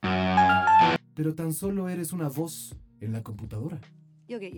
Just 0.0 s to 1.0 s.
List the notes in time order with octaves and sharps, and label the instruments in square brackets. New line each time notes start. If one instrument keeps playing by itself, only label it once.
[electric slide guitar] F#2
[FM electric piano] G#5
F6
A5
[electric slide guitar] E3 F3 B3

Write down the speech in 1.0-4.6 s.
pero tan solo eres una voz en la computadora.